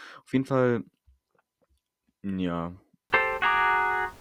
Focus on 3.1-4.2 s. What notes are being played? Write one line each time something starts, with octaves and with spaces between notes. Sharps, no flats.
G4 A4 C5
F#4 G#4 A#5 D6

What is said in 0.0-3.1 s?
Auf jeden Fall, ja,